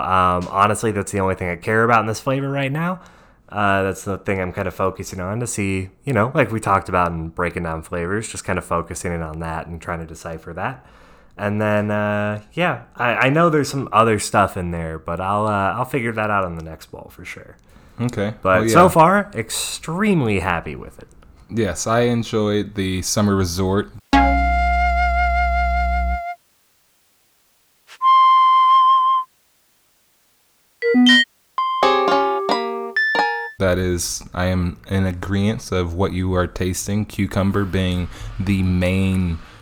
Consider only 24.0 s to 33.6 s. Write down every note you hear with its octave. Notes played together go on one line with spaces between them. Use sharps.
B1 C#4 F5
C6
A#4 B6
B3
A#6 G7
C6
C4 G4 G#4 C#5
C#4 F4
A#3 B5
A6
A#4 G#5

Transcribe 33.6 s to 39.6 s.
That is, I am in agreement of what you are tasting. Cucumber being the main,